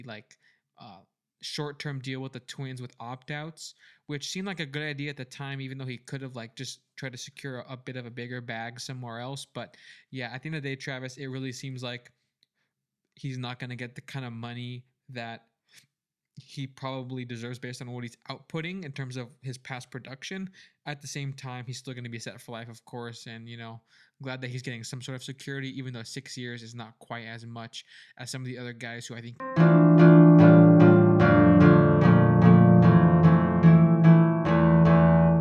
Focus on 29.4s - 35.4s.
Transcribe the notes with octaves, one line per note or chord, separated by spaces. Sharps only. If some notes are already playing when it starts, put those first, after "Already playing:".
Already playing: C4
E3 A3 D4 F4
E3 A3 D4 F4
A2 G3 D4 F4
A2 G3 D4 F4
F2 D3 A3 D4 F4
F2 D3 A3 D4 F4
A#2 F3 A3
A#2 F3 A3
F2 E3 A3 C4
F2 E3 A3 C4
E3 A3 E4
E3 A3 E4
E2 E3 A3
E2 E3 A3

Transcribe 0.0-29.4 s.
like uh, short term deal with the Twins with opt outs, which seemed like a good idea at the time, even though he could have like just tried to secure a, a bit of a bigger bag somewhere else. But yeah, at the end of the day, Travis, it really seems like he's not going to get the kind of money that he probably deserves based on what he's outputting in terms of his past production. At the same time, he's still going to be set for life, of course. And, you know, glad that he's getting some sort of security, even though six years is not quite as much as some of the other guys who I think